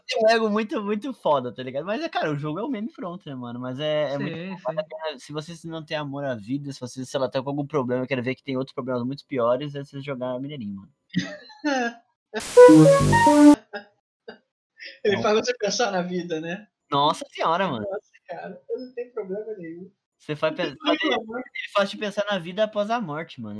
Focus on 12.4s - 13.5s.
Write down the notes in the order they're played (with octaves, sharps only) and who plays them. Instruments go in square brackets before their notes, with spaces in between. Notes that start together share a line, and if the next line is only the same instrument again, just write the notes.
[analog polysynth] B4
D#3
C#5
G1
A#5
D4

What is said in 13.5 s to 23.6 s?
ele faz você pensar na vida, né? Nossa senhora, mano. Nossa, cara, eu não tenho problema nenhum. Você faz, pe- faz- ele faz te pensar na vida após a morte, mano.